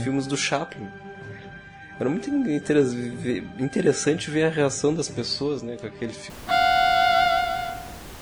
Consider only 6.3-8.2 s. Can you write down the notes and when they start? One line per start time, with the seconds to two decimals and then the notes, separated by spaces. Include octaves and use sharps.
6.49 F5 F#5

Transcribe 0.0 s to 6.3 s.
filmes do Chaplin. Era muito interessante ver a reação das pessoas, né, com aquele